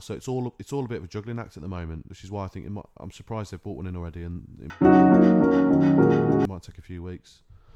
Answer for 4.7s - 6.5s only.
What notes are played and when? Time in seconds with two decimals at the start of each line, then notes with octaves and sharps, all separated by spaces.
4.81 C#3 F#3 D#4 F#4
5.10 F#3 A#3 D#4
5.40 F#3 C#4 A#4
5.68 D#3 F#3 C#4
5.98 A#2 G#3 F#4 A#4
6.28 C#3 G#3 F#4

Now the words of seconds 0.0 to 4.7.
So it's all it's all a bit of a juggling act at the moment, which is why I think it might, I'm surprised they've bought one in already, and it